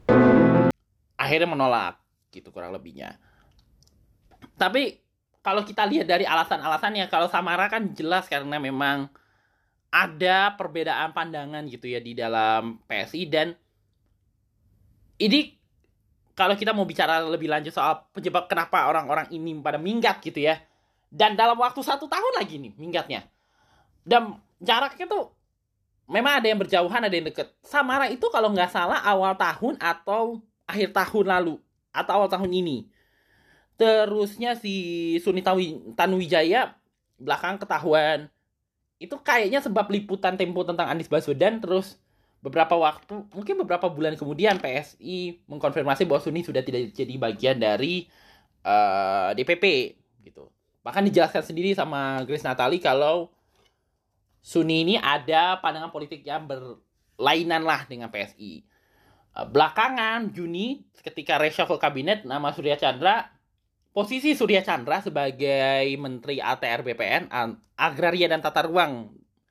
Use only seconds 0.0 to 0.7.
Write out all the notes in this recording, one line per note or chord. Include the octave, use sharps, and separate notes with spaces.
B2 A3 B3 C4
E3
F3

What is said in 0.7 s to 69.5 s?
akhirnya menolak gitu kurang lebihnya. Tapi kalau kita lihat dari alasan-alasannya, kalau Samara kan jelas karena memang ada perbedaan pandangan gitu ya di dalam PSI dan ini kalau kita mau bicara lebih lanjut soal penyebab kenapa orang-orang ini pada minggat gitu ya. Dan dalam waktu satu tahun lagi nih minggatnya. Dan jaraknya tuh memang ada yang berjauhan ada yang deket. Samara itu kalau nggak salah awal tahun atau akhir tahun lalu atau awal tahun ini. Terusnya si Sunita Tanuwijaya belakang ketahuan itu kayaknya sebab liputan Tempo tentang Anies Baswedan terus beberapa waktu mungkin beberapa bulan kemudian PSI mengkonfirmasi bahwa Suni sudah tidak jadi bagian dari uh, eh, DPP gitu. Bahkan dijelaskan sendiri sama Grace Natali kalau Suni ini ada pandangan politik yang berlainan lah dengan PSI. Uh, eh, belakangan Juni ketika reshuffle kabinet nama Surya Chandra posisi Surya Chandra sebagai Menteri ATR BPN Agraria dan Tata Ruang